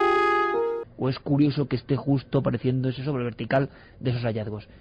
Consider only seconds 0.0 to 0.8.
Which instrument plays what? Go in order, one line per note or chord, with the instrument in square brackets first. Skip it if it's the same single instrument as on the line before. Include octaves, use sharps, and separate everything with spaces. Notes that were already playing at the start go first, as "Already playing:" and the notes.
Already playing: [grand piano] F4 G4 [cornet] G#4
[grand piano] G4
A#4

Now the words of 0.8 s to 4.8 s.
¿O es curioso que esté justo apareciendo ese sobre vertical de esos hallazgos?